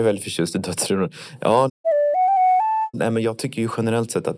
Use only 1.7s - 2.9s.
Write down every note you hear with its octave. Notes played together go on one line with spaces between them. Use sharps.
E5
D5
F#5
G5
F#5
A5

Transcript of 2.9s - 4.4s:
nej, men jag tycker ju generellt sett att